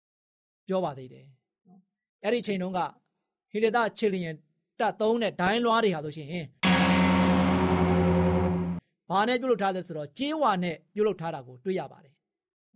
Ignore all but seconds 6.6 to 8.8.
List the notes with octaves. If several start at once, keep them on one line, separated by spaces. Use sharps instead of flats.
F2 F#3